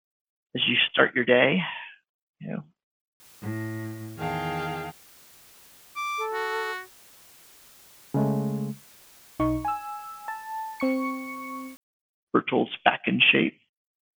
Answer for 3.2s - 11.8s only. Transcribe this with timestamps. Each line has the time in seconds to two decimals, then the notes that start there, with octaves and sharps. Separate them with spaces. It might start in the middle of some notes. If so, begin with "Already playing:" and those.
3.42 A2
4.18 E2 D#3 G#4 F5 G5 A5
5.96 D6
6.18 A4
6.33 F#4
8.14 C#3 G#3 A3
9.40 B1 D#4 C#6
9.65 G#5 E6
10.28 A5
10.80 C4 C#6 C#7